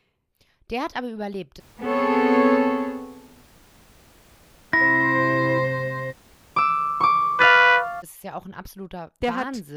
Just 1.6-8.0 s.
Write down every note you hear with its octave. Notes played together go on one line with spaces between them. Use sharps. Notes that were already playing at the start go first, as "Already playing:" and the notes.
B3 C4 G#4 A4 C#5
C3 E4 C5 A#6
D6 E6
C#6 D6
B4 F5 F6 A6